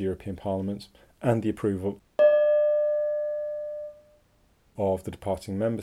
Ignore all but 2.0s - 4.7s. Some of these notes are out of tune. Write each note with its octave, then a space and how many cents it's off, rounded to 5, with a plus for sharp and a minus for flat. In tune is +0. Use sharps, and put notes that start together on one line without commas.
D5 +30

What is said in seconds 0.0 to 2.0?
the European Parliament and the approval